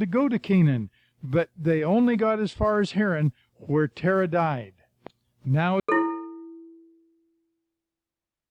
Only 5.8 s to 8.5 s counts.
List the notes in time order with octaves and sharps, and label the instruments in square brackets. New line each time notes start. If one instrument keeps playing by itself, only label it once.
[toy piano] E4 A4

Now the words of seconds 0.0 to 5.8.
to go to Canaan, but they only got as far as Haran, where Terah died. Now,